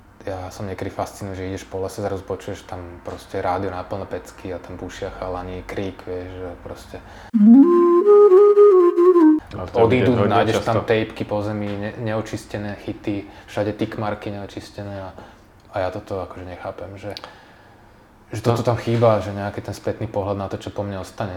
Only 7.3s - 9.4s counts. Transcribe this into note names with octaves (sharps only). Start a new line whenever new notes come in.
A#3
G#3
A#3
C#4
F4
G#4
F#4
G#4
G#4
F#4
F4
F4
F#4
F4
D#4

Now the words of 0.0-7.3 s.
ja, som niekedy fascinuje, že ideš po lese, zrazu počuješ tam proste rádio na plné pecky a tam búšia chalani, krík, vieš, že proste